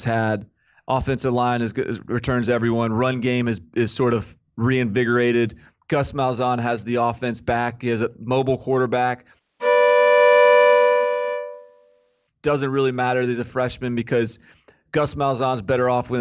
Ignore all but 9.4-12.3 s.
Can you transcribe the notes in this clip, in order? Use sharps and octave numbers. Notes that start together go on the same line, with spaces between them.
B4 D5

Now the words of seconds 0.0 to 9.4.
had. Offensive line is, is returns everyone. Run game is is sort of reinvigorated. Gus Malzahn has the offense back. He has a mobile quarterback.